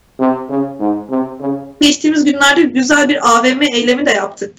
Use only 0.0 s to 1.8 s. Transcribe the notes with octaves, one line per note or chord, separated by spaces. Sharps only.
C3
C#3
G#2
C3
C#3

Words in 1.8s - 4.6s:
geçtiğimiz günlerde güzel bir AVM eylemi de yaptık